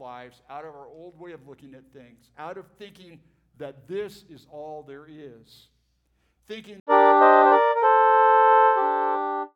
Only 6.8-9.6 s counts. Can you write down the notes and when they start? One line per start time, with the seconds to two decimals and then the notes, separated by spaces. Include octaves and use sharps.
6.89 D4 G4 A#4 D5
7.20 C5 D#5
7.45 C5
7.51 A#4 D5
7.75 A#4
7.82 A4 C5
8.76 G4
8.81 D4